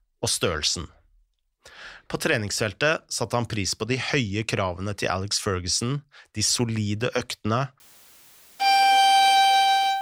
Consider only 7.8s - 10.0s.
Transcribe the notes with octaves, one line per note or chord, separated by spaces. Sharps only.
G5